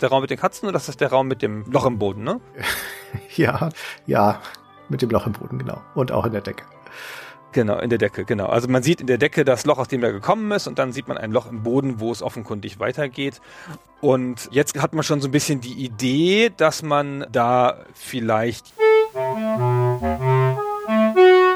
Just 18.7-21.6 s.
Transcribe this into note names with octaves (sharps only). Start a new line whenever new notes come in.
A4
C3
A3
B2
D#2
C3
G#4
A3
F#4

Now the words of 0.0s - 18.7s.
der Raum mit den Katzen oder ist das der Raum mit dem Loch im Boden, ne? ja, ja, mit dem Loch im Boden, genau. Und auch in der Decke. Genau, in der Decke, genau. Also man sieht in der Decke das Loch, aus dem er gekommen ist, und dann sieht man ein Loch im Boden, wo es offenkundig weitergeht. Und jetzt hat man schon so ein bisschen die Idee, dass man da vielleicht